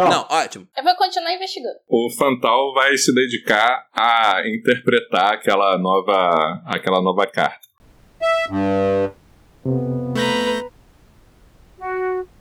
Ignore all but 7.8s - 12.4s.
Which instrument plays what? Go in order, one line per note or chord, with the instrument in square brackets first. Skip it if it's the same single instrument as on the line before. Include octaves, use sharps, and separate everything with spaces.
[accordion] E5
G2
[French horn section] F2 B3 [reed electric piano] C3
[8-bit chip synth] A3 G6 A#6 [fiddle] B4 A#5
[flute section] F#4